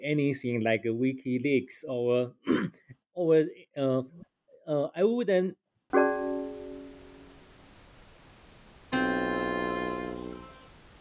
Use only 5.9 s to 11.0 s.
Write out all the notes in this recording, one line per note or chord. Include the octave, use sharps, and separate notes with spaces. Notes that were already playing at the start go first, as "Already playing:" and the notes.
C#4 F#4 G#4 D5 A5
B1 C4 F4